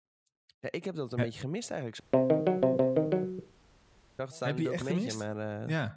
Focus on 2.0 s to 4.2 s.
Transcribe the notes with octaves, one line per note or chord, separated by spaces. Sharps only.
C3
D#3
F#3
C3
C3
D#3
F#3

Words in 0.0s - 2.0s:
Ja, ik heb dat een beetje gemist eigenlijk.